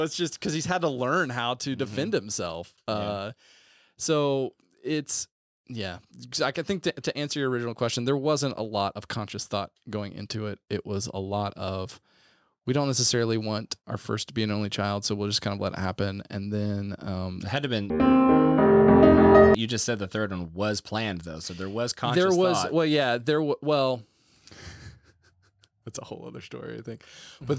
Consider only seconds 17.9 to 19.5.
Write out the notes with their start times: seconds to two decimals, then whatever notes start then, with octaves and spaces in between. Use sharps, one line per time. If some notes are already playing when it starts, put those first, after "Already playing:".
Already playing: D#2
18.00 C4
18.29 D#3
18.58 F1 D#4
18.88 F2
19.03 D#4
19.17 F1
19.35 D#5